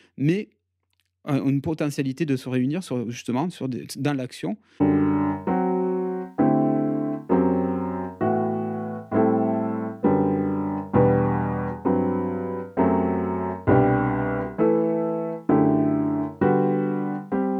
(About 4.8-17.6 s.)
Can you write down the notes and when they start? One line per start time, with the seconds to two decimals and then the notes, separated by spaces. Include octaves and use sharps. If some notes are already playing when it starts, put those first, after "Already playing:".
Already playing: F#2 D3 G3 D4
5.47 F#3 C4 F#4
6.38 D3 A3 C4 E4 G4
7.29 F#2 F#3 C4 G4
8.21 A2 E3 B3 F#4
9.12 A2 G3 C4 E4 A4
10.03 F#2 D3 G3 B3
10.94 E2 B2 G3 B3 D4
11.85 G2 F#3 C4
12.77 F#2 F#3 A3 C4 G4
13.67 C2 B2 G3 D4 G4
14.58 E3 A3 E4 A4
15.49 F#2 D3 A3 E4 G4
16.41 D3 G3 B3 F#4
17.32 G3 C4 G4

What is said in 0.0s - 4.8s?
mais ont une potentialité de se réunir justement dans l'action